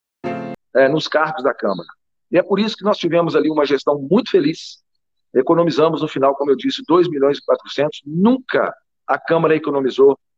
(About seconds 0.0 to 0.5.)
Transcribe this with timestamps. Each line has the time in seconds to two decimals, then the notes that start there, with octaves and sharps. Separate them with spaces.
0.24 C#3 F3 A3 C4 F4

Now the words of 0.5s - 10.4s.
é, nos cargos da Câmara. E é por isso que nós tivemos ali uma gestão muito feliz. Economizamos no final, como eu disse, 2 milhões e 400. Nunca a Câmara economizou